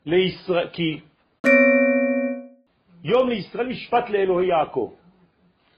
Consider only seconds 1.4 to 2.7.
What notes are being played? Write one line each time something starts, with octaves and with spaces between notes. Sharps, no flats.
B3 C4 C#5 A#6 D7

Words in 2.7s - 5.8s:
Yom Israël mishpat le Elohim Yaakov.